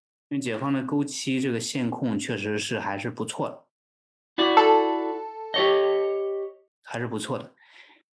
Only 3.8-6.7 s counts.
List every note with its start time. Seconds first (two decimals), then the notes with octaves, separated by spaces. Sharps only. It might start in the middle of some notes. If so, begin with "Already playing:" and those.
4.38 E4 F#4 D5
4.57 A4
5.54 G4 C#5 D#5